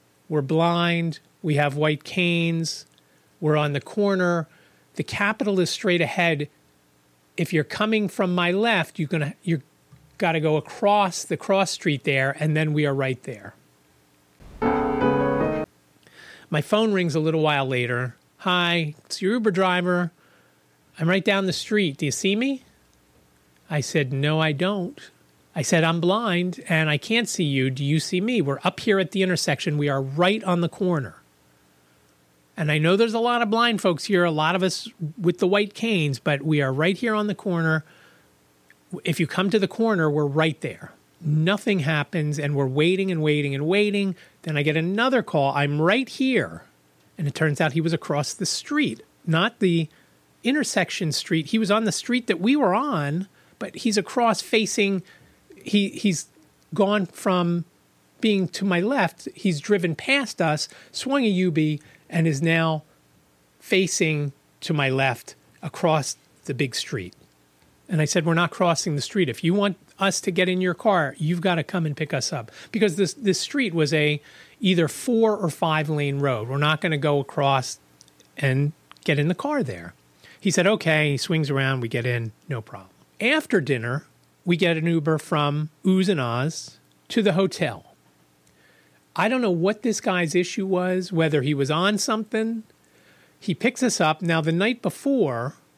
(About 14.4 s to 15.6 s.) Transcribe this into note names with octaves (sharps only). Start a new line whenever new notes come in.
C#2 C#3 G#3 B3 A4
C#2 C#3 G#3 B3 B4
C#5
D#3 A3 D#5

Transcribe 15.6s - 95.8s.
My phone rings a little while later. Hi, it's your Uber driver. I'm right down the street. Do you see me? I said, No, I don't. I said, I'm blind and I can't see you. Do you see me? We're up here at the intersection. We are right on the corner. And I know there's a lot of blind folks here, a lot of us with the white canes, but we are right here on the corner. If you come to the corner, we're right there. Nothing happens, and we're waiting and waiting and waiting. Then I get another call. I'm right here. And it turns out he was across the street, not the intersection street. He was on the street that we were on, but he's across facing he he's gone from being to my left, he's driven past us, swung a UB, and is now facing to my left across the big street. And I said, We're not crossing the street. If you want us to get in your car, you've got to come and pick us up. Because this this street was a either four or five lane road. We're not going to go across and get in the car there. He said, Okay. He swings around, we get in, no problem. After dinner, we get an Uber from Oohs and Ahs to the hotel. I don't know what this guy's issue was, whether he was on something. He picks us up. Now, the night before,